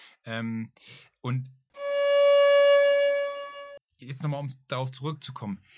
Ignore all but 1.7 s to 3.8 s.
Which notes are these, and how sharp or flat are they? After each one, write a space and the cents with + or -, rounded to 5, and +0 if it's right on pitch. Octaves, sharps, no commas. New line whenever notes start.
C#5 +40